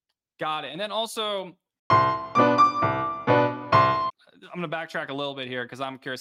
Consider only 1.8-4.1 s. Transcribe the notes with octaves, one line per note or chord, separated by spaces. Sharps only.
C2 C6
B2 B3 D4 D6
D6
C2
B2 B3 D4
C2 C6